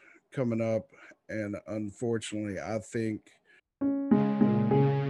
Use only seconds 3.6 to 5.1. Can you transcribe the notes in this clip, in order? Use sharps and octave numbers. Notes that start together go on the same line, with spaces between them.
C#4
C#3 G#3
A#2 G#3
C#3 G#4